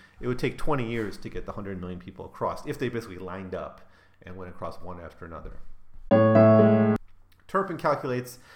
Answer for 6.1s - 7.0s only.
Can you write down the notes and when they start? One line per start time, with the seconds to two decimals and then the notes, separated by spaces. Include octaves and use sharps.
6.11 A2 C#5
6.35 A2 E5
6.59 G#3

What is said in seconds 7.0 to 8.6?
Turpin calculates